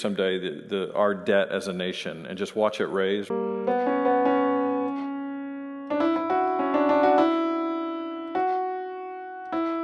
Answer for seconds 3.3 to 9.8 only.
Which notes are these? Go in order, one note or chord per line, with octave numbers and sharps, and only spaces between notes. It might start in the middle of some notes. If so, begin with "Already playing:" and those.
Already playing: G3 A#3
B3
C#4
B3
C#4
D4
E4
E4
F#4
C#4
D4
D4
F#4
E4
F#4
E4